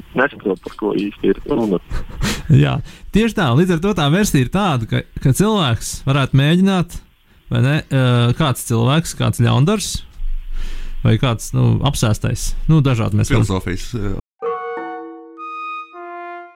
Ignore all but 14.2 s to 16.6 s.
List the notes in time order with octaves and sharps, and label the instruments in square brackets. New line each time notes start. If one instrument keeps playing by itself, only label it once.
[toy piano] A4 A#4 C#6 [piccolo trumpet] F#5
[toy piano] E4
[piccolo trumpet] D#6
F4